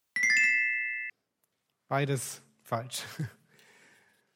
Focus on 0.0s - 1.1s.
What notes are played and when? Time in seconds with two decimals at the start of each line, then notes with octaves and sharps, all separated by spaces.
0.16 B6
0.23 C7
0.30 A6
0.37 E7
0.44 B6